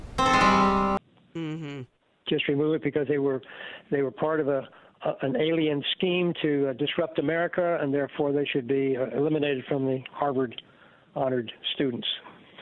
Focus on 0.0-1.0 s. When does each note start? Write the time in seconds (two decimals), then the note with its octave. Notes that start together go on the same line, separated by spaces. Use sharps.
0.18 C4
0.26 A4
0.33 G#3
0.41 G3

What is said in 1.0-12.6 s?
Mm-hmm. Just remove it because they were they were part of a, an alien scheme to uh, disrupt America, and therefore they should be uh, eliminated from the Harvard honored students.